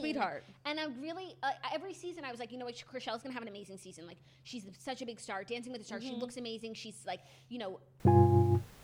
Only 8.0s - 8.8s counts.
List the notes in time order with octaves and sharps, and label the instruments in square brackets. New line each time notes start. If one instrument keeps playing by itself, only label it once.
[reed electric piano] G2 B2 F4 G#5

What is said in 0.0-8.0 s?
sweetheart. And I'm really uh, every season I was like, you know what, Chrishell's gonna have an amazing season. Like she's such a big star, Dancing with the Stars. Mm-hmm. She looks amazing. She's like, you know,